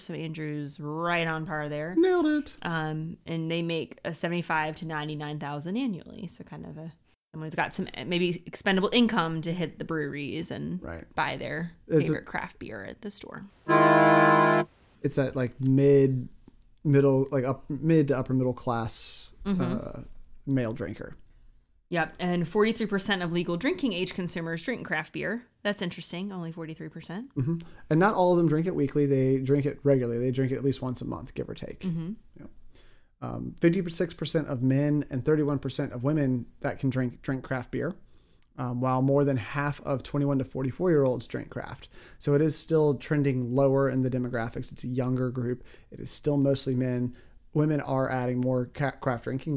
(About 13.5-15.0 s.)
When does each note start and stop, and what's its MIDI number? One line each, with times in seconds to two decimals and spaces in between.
13.69 14.60 51
13.69 14.60 56
13.69 14.60 64
13.69 14.60 65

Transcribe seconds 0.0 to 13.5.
So Andrew's right on par there. Nailed it. um, and they make a 75 to 99,000 annually. So kind of a someone who's got some maybe expendable income to hit the breweries and Right. buy their It's a- favorite craft beer at the store.